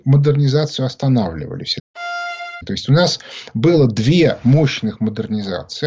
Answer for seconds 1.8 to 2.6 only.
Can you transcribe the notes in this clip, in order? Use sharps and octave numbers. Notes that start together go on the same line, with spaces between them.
F5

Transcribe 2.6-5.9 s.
То есть у нас было две мощных модернизации.